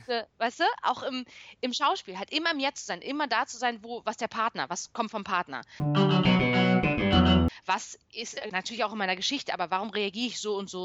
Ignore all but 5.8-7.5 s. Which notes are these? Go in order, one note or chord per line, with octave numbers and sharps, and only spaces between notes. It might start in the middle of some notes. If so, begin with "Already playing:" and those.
Already playing: D3
G3
F#3
B2 F#3
B2
F#3
D3
G2
E2 F#3
F#3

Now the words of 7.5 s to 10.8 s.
was ist äh, natürlich auch in meiner Geschichte, aber warum reagiere ich so und so